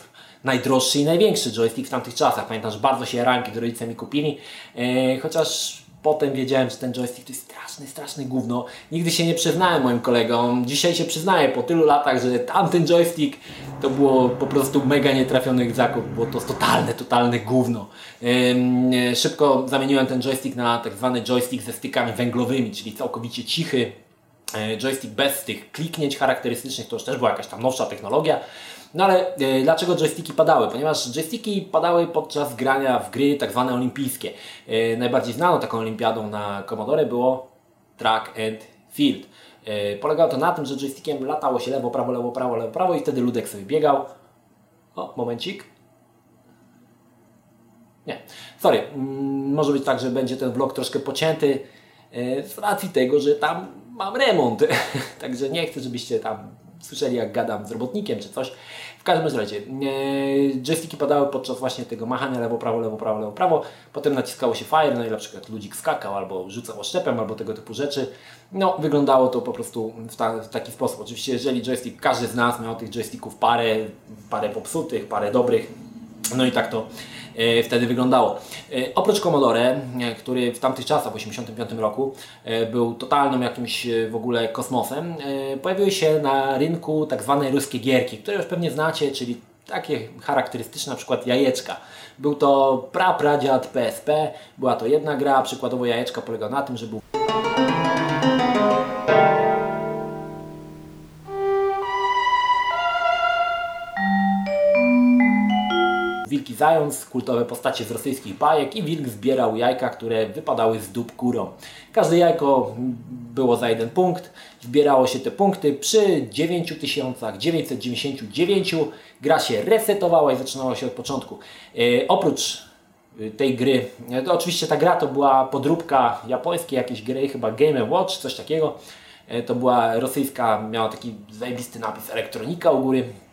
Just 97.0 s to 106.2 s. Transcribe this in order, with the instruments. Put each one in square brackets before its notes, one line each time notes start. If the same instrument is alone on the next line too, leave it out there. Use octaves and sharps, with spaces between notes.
[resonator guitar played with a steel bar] A4
A3
A#4
C4
E3
E4
D#3
D#3
C4
B3
G#3
C5
[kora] D#3 G3 A3 F4
[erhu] G4
B5
F5
[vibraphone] G3
D5
B3
G#3
F#5
F4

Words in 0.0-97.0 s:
Najdroższy i największy joystick w tamtych czasach. Pamiętam, że bardzo się ranki do rodzice mi kupili, e, chociaż potem wiedziałem, że ten joystick to jest straszny, straszny gówno. Nigdy się nie przyznałem moim kolegom. Dzisiaj się przyznaję po tylu latach, że tamten joystick to było po prostu mega nietrafiony zakup. Było to totalne, totalne gówno. E, szybko zamieniłem ten joystick na tak zwany joystick ze stykami węglowymi, czyli całkowicie cichy e, joystick bez tych kliknięć charakterystycznych. To już też była jakaś tam nowsza technologia. No ale e, dlaczego joysticki padały? Ponieważ joysticki padały podczas grania w gry tak zwane olimpijskie. E, najbardziej znaną taką olimpiadą na Commodore było Track and Field. E, polegało to na tym, że joystickiem latało się lewo, prawo, lewo, prawo, lewo, prawo i wtedy ludek sobie biegał. O, momencik. Nie, sorry. Mm, może być tak, że będzie ten vlog troszkę pocięty e, z racji tego, że tam mam remont. Także nie chcę, żebyście tam słyszeli jak gadam z robotnikiem czy coś. W każdym razie, e, joysticki padały podczas właśnie tego machania lewo, prawo, lewo, prawo, lewo, prawo. Potem naciskało się fire, no i na przykład ludzik skakał albo rzucał oszczepem albo tego typu rzeczy. No, wyglądało to po prostu w, ta, w taki sposób. Oczywiście, jeżeli joystick, każdy z nas miał tych joysticków parę, parę popsutych, parę dobrych, No i tak to wtedy wyglądało. E, oprócz Commodore, e, który w tamtych czasach, w 1985 roku, był totalnym jakimś w ogóle kosmosem, pojawiły się na rynku tak zwane ruskie gierki, które już pewnie znacie, czyli takie charakterystyczne, na przykład jajeczka. Był to pra-pradziad PSP, była to jedna gra, przykładowo jajeczka polegała na tym, że był